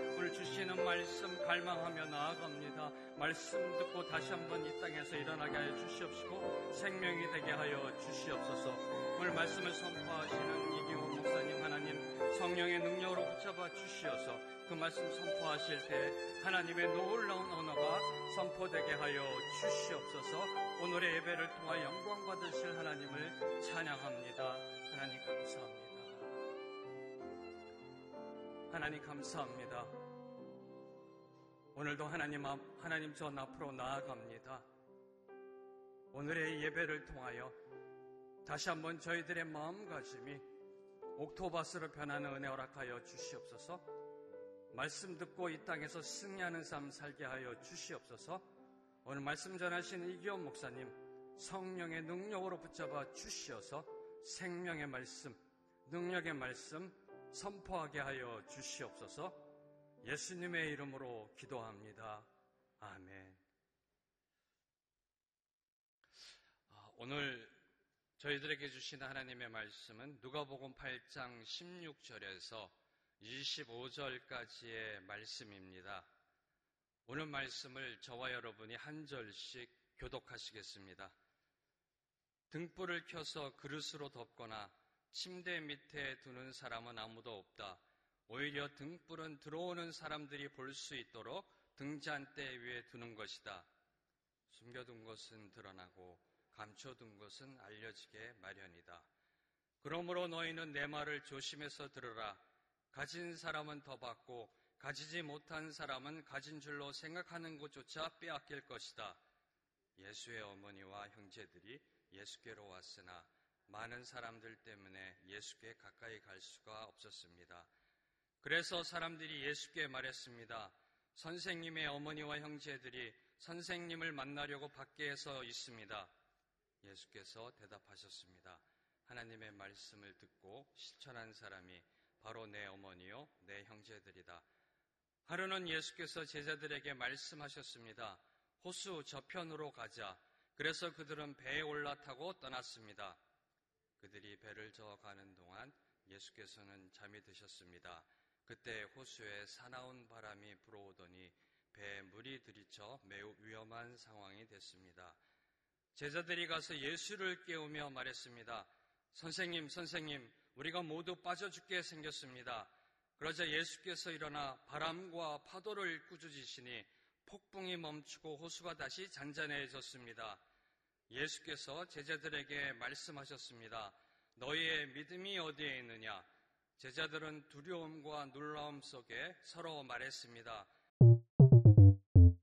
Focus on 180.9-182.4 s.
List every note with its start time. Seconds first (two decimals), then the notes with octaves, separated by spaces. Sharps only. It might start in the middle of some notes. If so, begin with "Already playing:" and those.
181.01 A#2
181.40 C3
181.52 A#2
181.65 G#2
181.78 G2
182.16 F2